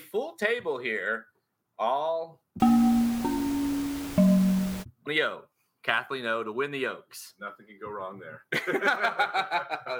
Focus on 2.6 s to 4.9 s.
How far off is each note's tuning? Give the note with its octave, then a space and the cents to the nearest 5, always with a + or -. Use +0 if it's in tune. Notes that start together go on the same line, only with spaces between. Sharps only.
A#3 +10
C#4 +30
F#3 +30